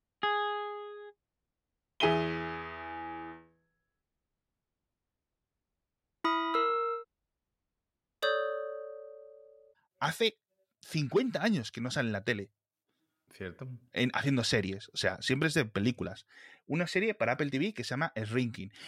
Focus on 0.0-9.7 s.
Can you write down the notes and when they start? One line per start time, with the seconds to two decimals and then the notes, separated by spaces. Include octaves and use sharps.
0.23 G#4
2.00 E2 G#4 E5 D#7 G7
6.24 E4 B5 D#6
6.54 A#4 E6
8.22 A4 C#5 D5 C#6 D#6 G6